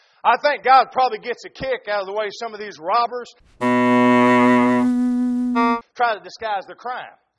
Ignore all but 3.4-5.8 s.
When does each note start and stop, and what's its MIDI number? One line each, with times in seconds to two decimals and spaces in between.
3.61 4.81 47
3.61 5.72 59
5.55 5.74 58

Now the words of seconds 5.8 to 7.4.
try to disguise their crime.